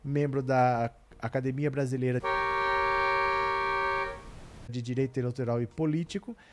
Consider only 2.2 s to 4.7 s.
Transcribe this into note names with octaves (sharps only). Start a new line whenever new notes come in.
G4 A#4 C#5 G5